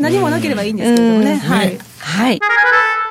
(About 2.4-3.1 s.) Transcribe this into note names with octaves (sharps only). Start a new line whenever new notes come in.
G#4
A#4
G#5
B4
A4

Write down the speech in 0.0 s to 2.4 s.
何もなければいいんですけどね。はい。はい。